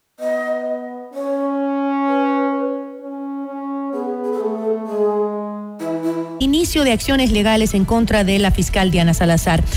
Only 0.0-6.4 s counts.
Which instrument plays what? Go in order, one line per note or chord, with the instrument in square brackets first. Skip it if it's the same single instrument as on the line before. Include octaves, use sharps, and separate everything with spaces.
[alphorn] B3 [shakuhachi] D#5
[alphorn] C#4 [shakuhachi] C#5
[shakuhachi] B4
[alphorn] C#4
C#4
[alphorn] B3 [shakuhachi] G#4
[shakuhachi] G#4
A4
[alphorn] A3 [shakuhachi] G#4
[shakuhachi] A4
[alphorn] G#3 [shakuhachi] G#4
[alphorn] E3 [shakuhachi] E4
[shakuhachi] E4